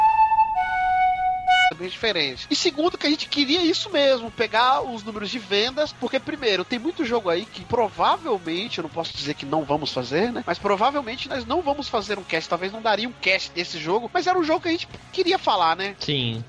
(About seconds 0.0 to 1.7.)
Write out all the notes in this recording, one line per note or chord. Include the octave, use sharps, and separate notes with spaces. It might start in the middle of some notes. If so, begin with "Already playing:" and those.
Already playing: A5
F#5
F#5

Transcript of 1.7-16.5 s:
é bem diferente. E segundo, que a gente queria isso mesmo, pegar os números de vendas, porque primeiro, tem muito jogo aí que provavelmente, eu não posso dizer que não vamos fazer, né? Mas provavelmente nós não vamos fazer um cast, talvez não daria um cast desse jogo, mas era um jogo que a gente queria falar, né? Sim,